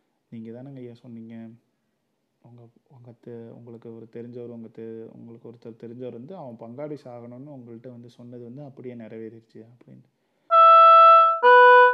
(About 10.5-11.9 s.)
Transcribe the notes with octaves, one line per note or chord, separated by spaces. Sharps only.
E5
B4